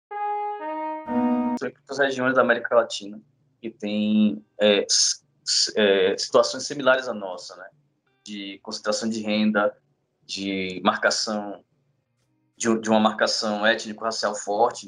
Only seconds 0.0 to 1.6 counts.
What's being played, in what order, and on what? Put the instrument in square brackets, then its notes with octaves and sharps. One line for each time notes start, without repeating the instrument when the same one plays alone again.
[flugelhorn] G#4
D#4
[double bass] A#3 B3 [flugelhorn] D#4